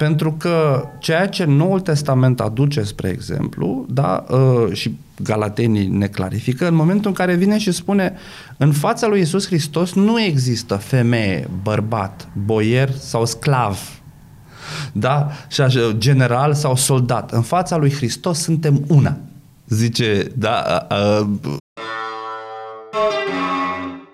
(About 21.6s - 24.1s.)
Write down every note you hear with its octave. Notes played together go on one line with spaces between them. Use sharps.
A2
G#3
G4
F2